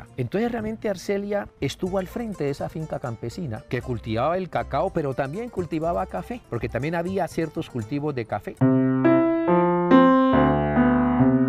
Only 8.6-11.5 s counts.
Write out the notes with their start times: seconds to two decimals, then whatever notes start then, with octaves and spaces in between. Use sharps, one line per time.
8.61 C3
9.04 E4
9.48 F3
9.91 C4
10.33 D2
10.76 B3
11.19 C3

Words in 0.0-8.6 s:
Entonces realmente Arcelia estuvo al frente de esa finca campesina que cultivaba el cacao, pero también cultivaba café, porque también había ciertos cultivos de café.